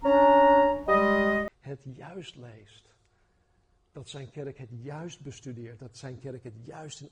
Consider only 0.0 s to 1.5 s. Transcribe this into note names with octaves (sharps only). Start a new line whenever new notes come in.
C#4 D4 A#5
G3 G#3 D#5